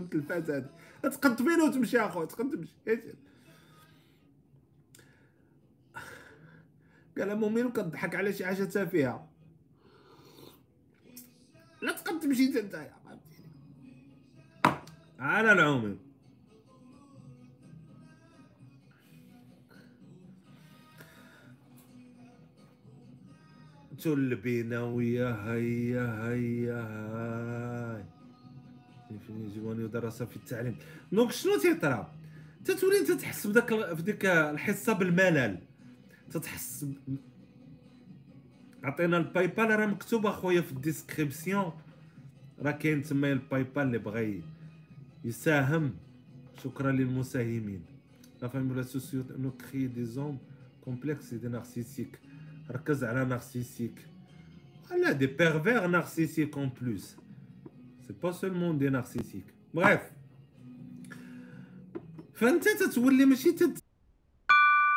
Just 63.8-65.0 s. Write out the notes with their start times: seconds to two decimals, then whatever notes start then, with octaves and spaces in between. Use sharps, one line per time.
64.49 D6 F#6 D7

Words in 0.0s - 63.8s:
التلفاز هادي. تقد بينه وتمشي أخويا تقد تمشي قال مؤمن وكتضحك على شي حاجة تافهة. لا تقد تمشي انت نتايا فهمتيني على العموم تلبينا ويا هيا هيا هاي. يجبوني دراسة في التعليم. donc شنو تيطرا تتولي انت تحس بداك في ديك الحصة بالملل. تتحس عطينا ال PayPal راه مكتوب أخويا في ال description. راه كاين تما ال PayPal اللي بغى يساهم. شكرا للمساهمين. la famille la société nous créent des hommes complexés des narcissiques ركز على narcissiques. ولا des pervers narcissiques en plus c'est pas seulement des narcissiques bref فأنت تتولي ماشي